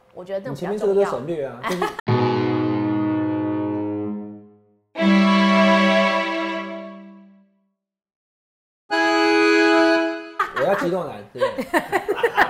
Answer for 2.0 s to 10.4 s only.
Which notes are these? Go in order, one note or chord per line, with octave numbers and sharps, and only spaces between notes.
G#2 B2
G3 E4 C#5
E4 G#4 G#5 F#6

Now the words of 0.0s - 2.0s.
我觉得那你前面这个都。省略啊，就是